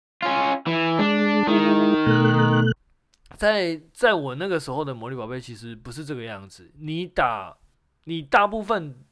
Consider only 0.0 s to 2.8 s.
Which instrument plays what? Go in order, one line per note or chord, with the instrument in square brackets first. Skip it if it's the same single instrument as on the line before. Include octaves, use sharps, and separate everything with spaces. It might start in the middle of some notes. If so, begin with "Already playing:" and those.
[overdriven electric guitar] C#4 F4
E3
[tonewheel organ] G#3 [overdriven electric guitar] D4
[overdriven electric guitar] D#3 [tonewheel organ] G#3 E4
[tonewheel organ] B2 A3 F#6